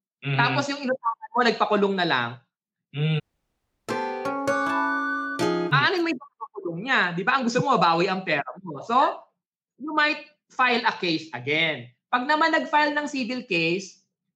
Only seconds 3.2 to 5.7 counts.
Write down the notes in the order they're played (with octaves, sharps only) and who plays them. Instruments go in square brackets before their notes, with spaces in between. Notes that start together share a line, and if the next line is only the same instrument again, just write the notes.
[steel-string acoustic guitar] B3 G4 [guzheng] A4 C5
[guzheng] C#4
[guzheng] C#4 [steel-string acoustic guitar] C#5 [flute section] D6 F#6
[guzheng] E4 A5
[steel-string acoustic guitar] F3 D#4 G#4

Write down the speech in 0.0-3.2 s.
Mm-hmm. Tapos yung inutangan mo, nagpakulong na lang. Mm-hmm.